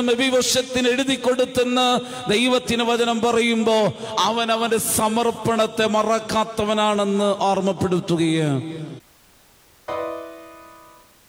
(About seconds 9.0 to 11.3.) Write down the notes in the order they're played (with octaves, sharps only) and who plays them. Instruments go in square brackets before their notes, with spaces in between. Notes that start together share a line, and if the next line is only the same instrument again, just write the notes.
[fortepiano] E4 B4 D5 D#5 F#5 C6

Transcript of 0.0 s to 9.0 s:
മെബിവശത്തിന് എഴുതി കൊടുത്തെന്ന് ദൈവത്തിന് വചനം പറയുമ്പോ അവൻ അവന്റെ സമർപ്പണത്തെ മറക്കാത്തവനാണെന്ന് ഓർമ്മപ്പെടുത്തുകയാണ്.